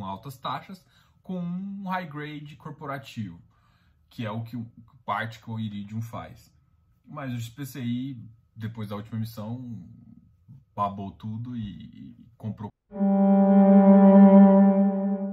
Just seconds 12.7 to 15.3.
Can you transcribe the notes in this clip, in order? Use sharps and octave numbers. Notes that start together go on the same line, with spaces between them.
G3 G#3